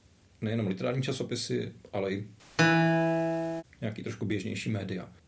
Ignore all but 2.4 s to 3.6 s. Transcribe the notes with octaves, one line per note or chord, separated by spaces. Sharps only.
E3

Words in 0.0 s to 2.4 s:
nejenom literární časopisy, ale i